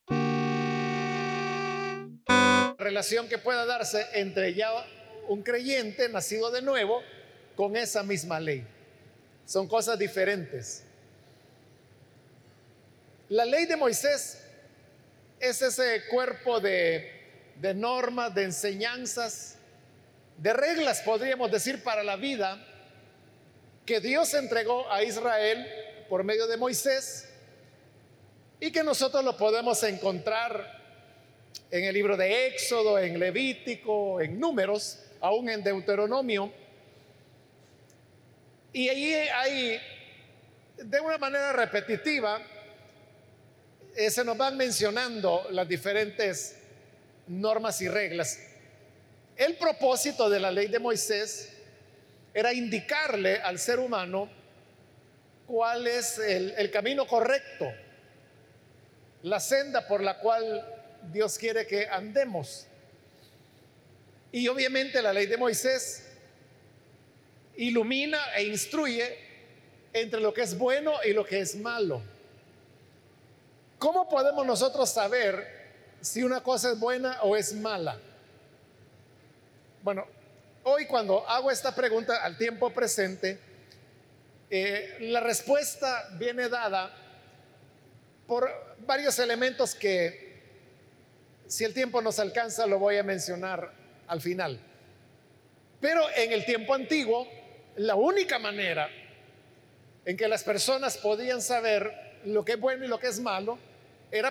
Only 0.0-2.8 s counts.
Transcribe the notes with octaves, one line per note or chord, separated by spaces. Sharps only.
D3 A#3 F#4 G4
G2 B3 C5 C#5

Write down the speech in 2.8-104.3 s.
relación que pueda darse entre ya un creyente nacido de nuevo con esa misma ley. Son cosas diferentes. La ley de Moisés es ese cuerpo de, normas, de enseñanzas, de reglas, podríamos decir, para la vida que Dios entregó a Israel por medio de Moisés y que nosotros lo podemos encontrar en el libro de Éxodo, en Levítico, en Números, aún en Deuteronomio. Y allí hay, de una manera repetitiva, eh, se nos van mencionando las diferentes normas y reglas. El propósito de la ley de Moisés era indicarle al ser humano cuál es el, camino correcto, la senda por la cual Dios quiere que andemos. Y obviamente la ley de Moisés ilumina e instruye entre lo que es bueno y lo que es malo. ¿Cómo podemos nosotros saber si una cosa es buena o es mala? Bueno, hoy cuando hago esta pregunta al tiempo presente, eh, la respuesta viene dada por varios elementos que, si el tiempo nos alcanza, lo voy a mencionar al final. Pero en el tiempo antiguo, la única manera en que las personas podían saber lo que es bueno y lo que es malo era